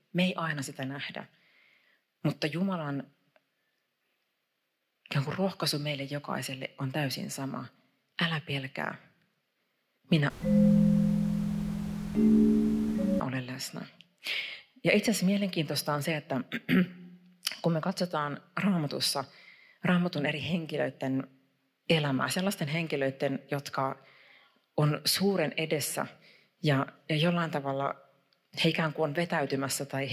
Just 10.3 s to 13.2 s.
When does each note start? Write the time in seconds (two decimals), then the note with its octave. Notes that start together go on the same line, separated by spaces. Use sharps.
10.41 E3 G#3 C5
12.15 A3 D4 F#4 G#4
12.95 G3 D4 C#5